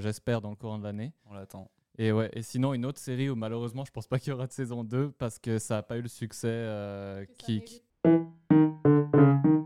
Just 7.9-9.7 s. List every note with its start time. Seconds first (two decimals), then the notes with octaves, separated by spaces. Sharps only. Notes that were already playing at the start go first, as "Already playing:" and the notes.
8.05 E3
8.50 D#3
8.85 D3
9.13 D3
9.18 C#3
9.44 D#3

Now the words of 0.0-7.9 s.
j'espère dans le courant de l'année On l'attend. Et ouais et sinon une autre série où malheureusement je pense pas qu'il y aura de saison 2 parce que ça a pas eu le succès euh, qui, mérite.